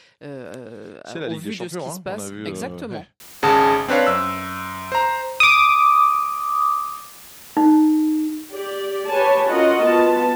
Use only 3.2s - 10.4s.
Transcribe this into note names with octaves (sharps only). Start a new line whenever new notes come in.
G#1 C#3 G#4 F#5 A5
C4 D4 B4 C#5 F5
F#2 E6
C5 A#5
D6 D#6
D#4
G4 D5
G4 B4 C#5 G#5 A5
C#4 F4 F#4 A#4 D#5 F#5
B3 F4 A5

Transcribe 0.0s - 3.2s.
euh, la au Ligue vu des de ce qui hein, se on passe. vu, euh, Exactement. ouais.